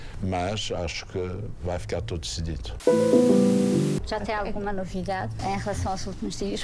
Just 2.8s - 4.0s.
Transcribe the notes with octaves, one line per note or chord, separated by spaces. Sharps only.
A2 E3 B4
C5
B3 B4
G3 G4
D3 F3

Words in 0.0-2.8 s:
mas acho que vai ficar tudo decidido.